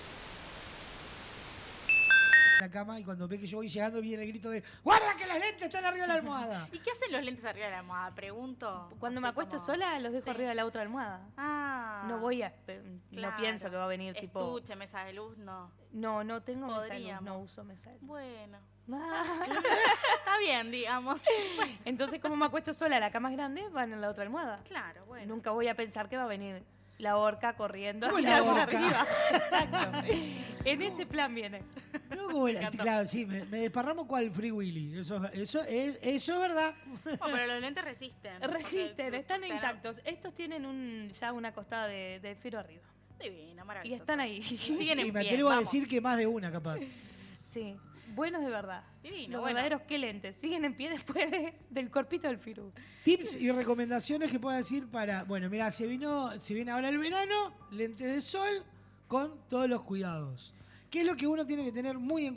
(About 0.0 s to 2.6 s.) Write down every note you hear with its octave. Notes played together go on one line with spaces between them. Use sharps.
E7
G6
A#6